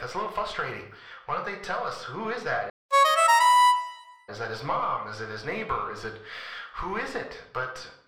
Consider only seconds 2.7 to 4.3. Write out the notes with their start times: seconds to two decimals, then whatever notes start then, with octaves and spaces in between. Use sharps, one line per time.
2.92 C#5
3.04 D#5
3.16 E5
3.28 A#5
3.40 B5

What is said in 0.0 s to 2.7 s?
That's a little frustrating. Why don't they tell us who is that?